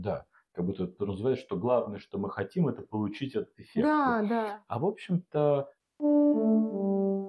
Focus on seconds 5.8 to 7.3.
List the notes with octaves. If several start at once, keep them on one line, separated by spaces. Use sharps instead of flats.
D4
A3
G3